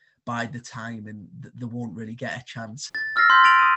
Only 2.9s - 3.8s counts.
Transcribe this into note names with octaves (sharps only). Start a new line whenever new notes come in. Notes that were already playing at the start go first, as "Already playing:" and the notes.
A6
E6 F6 A6 A#6 C7
C6 G6 B6
A6 D7 F7 F#7
D#6 D#7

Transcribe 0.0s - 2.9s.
bide the time and they won't really get a chance.